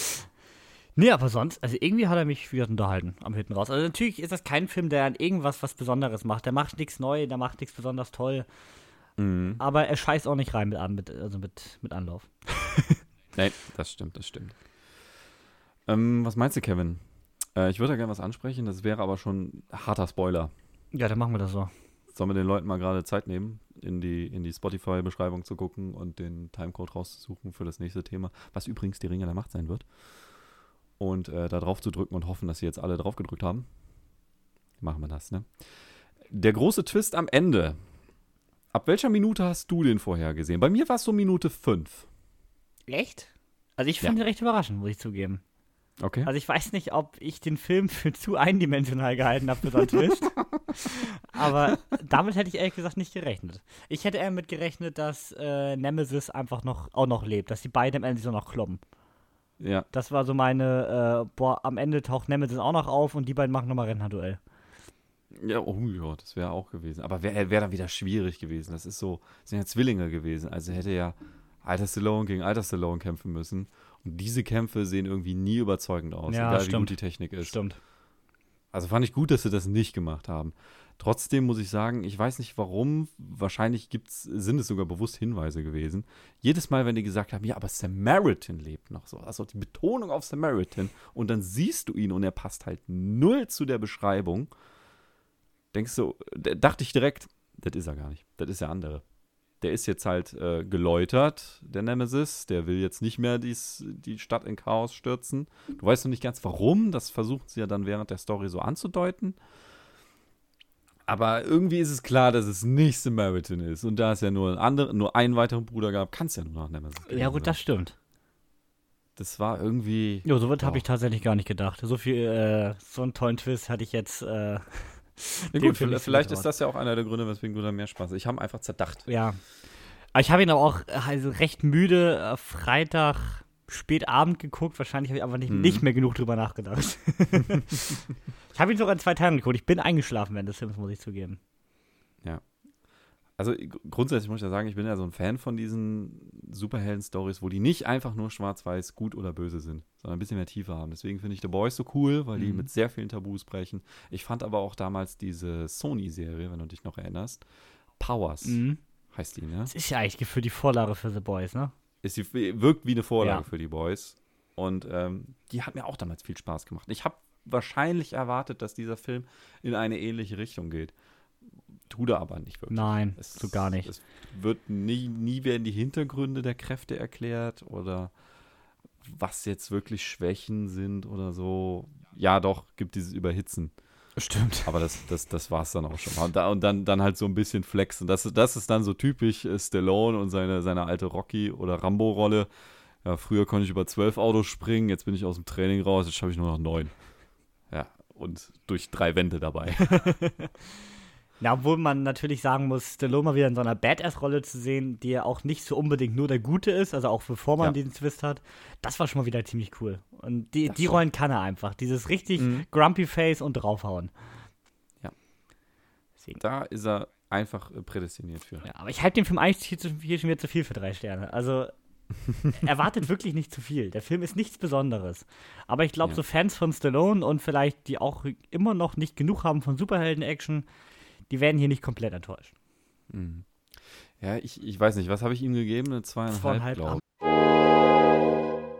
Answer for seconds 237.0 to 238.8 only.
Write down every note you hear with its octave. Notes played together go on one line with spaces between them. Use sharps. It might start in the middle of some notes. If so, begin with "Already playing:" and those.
D#2 G#4 B4 C5 G#5